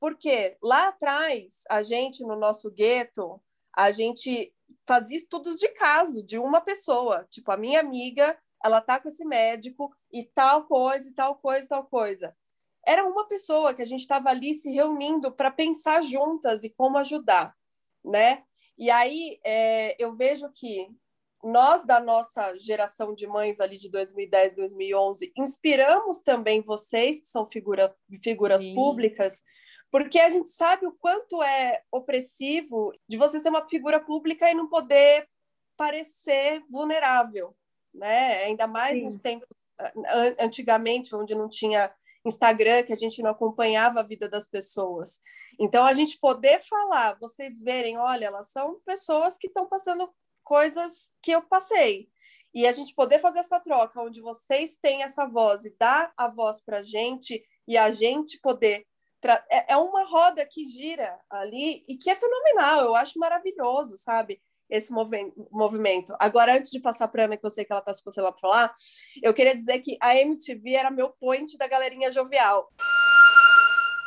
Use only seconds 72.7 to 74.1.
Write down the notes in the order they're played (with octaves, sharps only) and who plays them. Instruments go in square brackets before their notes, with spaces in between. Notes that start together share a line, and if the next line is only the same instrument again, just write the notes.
[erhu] F6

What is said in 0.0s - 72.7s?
porque lá atrás, a gente, no nosso gueto, a gente fazia estudos de caso de uma pessoa, tipo, a minha amiga, ela tá com esse médico e tal coisa, e tal coisa, tal coisa era uma pessoa que a gente estava ali se reunindo para pensar juntas e como ajudar, né? E aí é, eu vejo que nós da nossa geração de mães ali de 2010, 2011, inspiramos também vocês que são figura, figuras Sim. públicas, porque a gente sabe o quanto é opressivo de você ser uma figura pública e não poder parecer vulnerável, né? Ainda mais Sim. nos tempos antigamente, onde não tinha Instagram, que a gente não acompanhava a vida das pessoas. Então, a gente poder falar, vocês verem, olha, elas são pessoas que estão passando coisas que eu passei. E a gente poder fazer essa troca, onde vocês têm essa voz e dar a voz para a gente, e a gente poder. É, é uma roda que gira ali e que é fenomenal, eu acho maravilhoso, sabe? Esse movimento. Agora, antes de passar para Ana, que eu sei que ela está se lá para falar, eu queria dizer que a MTV era meu point da galerinha jovial.